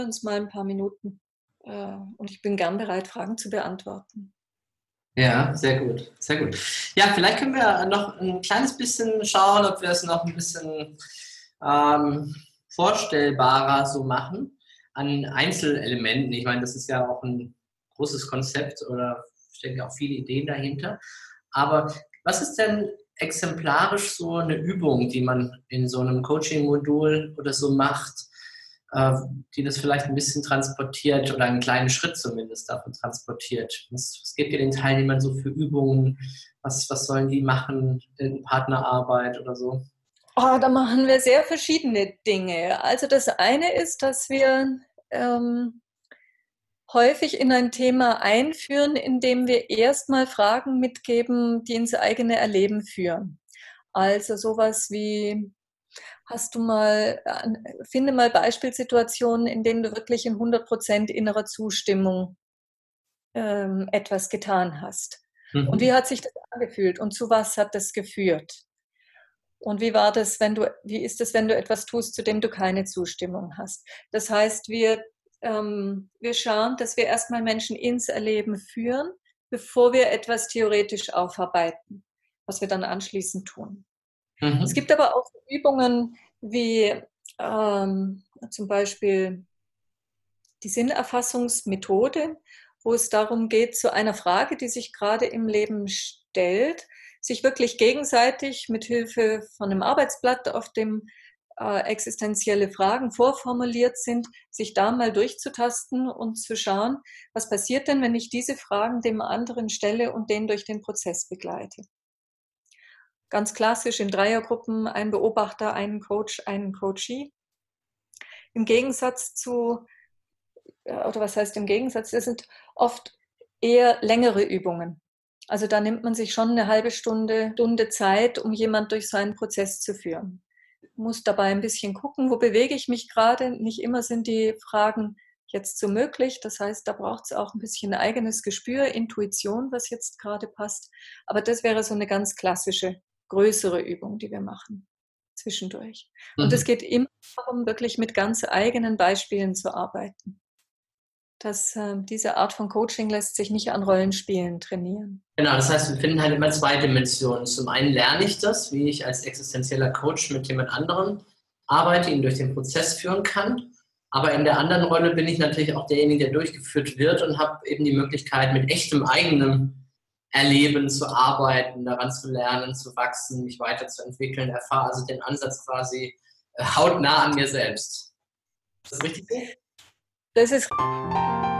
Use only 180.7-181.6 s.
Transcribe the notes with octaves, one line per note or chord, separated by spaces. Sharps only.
D6
C3 A5 C6
F2
A5
G5 A#5
A#3
G5